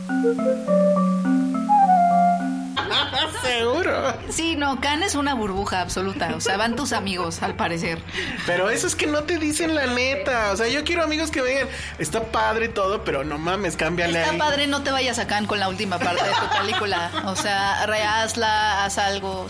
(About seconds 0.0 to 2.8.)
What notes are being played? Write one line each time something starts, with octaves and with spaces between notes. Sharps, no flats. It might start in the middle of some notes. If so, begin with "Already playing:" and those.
Already playing: F#3
C4
A#4
A3
C5
F#3 D5
F#3
C4
A3
G#5
G5
F#3 F#5
F5
F#3
C4